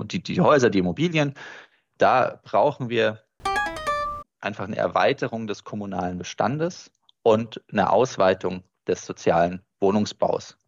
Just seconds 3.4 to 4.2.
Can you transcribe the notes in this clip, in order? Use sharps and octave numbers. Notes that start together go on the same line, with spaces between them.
G4
G#5
E4
D#5
D5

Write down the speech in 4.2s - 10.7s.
einfach eine Erweiterung des kommunalen Bestandes und eine Ausweitung des sozialen Wohnungsbaus.